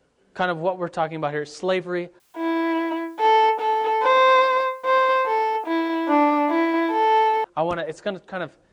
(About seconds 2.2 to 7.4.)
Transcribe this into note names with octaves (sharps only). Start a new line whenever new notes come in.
E4
A4
A4
C5
C5
A4
E4
D4
E4
A4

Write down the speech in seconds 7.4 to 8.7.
I want to, it's going to kind of